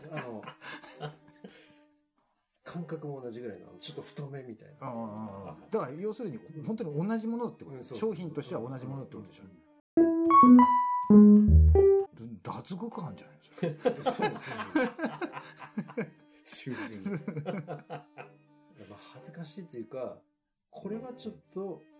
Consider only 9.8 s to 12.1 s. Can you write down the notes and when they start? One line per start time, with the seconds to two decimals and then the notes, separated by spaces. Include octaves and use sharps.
9.97 E4
10.30 C#6
10.43 B3
10.59 B5
11.10 G#3
11.48 D#2
11.75 G4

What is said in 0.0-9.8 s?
あの、感覚も同じぐらいの、ちょっと太めみたいな。ああ、だから要するに、本当に同じものってこと、商品としては同じものってことでしょ。